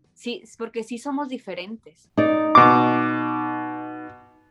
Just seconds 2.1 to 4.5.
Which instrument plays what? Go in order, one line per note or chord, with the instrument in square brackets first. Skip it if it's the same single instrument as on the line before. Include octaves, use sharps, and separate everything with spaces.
[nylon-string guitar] D#4 D5
[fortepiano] B2 D6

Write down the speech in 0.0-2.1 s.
sí, porque sí somos diferentes,